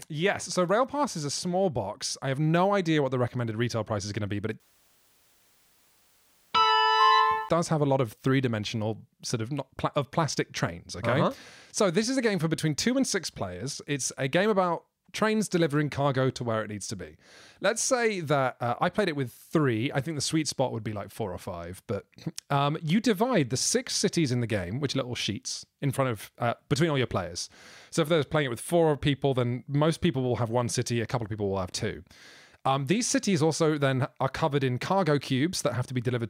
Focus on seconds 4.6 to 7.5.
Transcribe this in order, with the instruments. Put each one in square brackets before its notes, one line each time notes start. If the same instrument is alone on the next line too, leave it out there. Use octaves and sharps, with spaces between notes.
[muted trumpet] A4 [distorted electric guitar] B5 [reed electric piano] E6
[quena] C6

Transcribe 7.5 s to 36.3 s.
does have a lot of three dimensional sort of not pla- of plastic trains. Okay. Uh-huh. So this is a game for between two and six players. It's a game about trains delivering cargo to where it needs to be. Let's say that uh, I played it with three. I think the sweet spot would be like four or five. But um, you divide the six cities in the game, which are little sheets in front of uh, between all your players. So if they're playing it with four people, then most people will have one city. A couple of people will have two. Um, these cities also then are covered in cargo cubes that have to be delivered